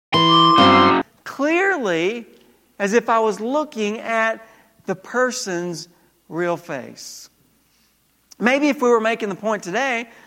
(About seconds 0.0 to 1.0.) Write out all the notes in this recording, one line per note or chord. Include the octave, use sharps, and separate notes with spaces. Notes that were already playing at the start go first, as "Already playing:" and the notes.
E3 C6
D6
G2 C#3 F#3 C4 F5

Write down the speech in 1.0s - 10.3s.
clearly as if I was looking at the person's real face. Maybe if we were making the point today,